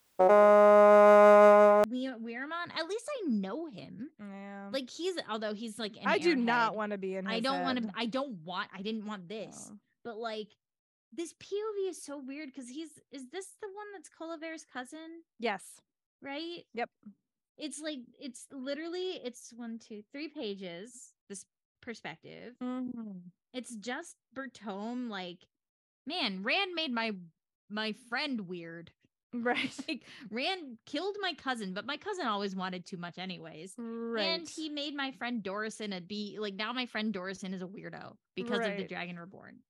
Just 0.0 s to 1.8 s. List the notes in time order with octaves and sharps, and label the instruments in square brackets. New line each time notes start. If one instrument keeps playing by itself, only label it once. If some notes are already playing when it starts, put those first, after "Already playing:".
[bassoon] F#3
G#3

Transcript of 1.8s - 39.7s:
is, one, At least I know him. Yeah. Like he's, although he's like, I do not want to be in. I don't want to. I don't want. I didn't want this. No. But like, this POV is so weird because he's. Is this the one that's Colavaere's cousin? Yes. Right. Yep. It's like it's literally it's one, two, three pages. This perspective. Mhm. It's just Bertome. Like, man, Rand made my my friend weird. Right. Like Rand killed my cousin, but my cousin always wanted too much anyways. Right. And he made my friend Dorison a be like now my friend Dorison is a weirdo because of the Dragon Reborn.